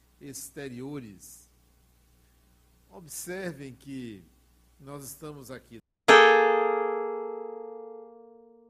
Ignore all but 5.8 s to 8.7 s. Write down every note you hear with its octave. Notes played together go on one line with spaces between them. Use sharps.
A#3 G#4 A4 G5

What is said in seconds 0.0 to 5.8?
exteriores. Observem que nós estamos aqui